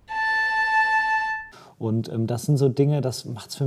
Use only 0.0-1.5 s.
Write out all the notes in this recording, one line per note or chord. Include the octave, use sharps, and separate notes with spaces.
A5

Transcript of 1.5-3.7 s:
Und ähm, das sind so Dinge, das macht es für